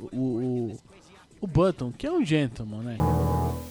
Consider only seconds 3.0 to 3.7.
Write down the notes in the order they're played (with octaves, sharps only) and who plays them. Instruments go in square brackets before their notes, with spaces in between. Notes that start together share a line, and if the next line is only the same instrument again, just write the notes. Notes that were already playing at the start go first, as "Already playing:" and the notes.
Already playing: [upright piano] E1 E2 D#3 A3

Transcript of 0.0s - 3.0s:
o, o, o, Button, que é um gentleman, né,